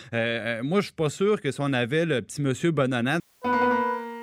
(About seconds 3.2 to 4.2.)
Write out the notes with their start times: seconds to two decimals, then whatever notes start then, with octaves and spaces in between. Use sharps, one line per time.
3.44 B3 B4
3.53 A#3
3.61 B3
3.71 A#3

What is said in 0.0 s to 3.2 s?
Euh, euh, moi, je suis pas sûr que si on avait le petit monsieur Bonhonnat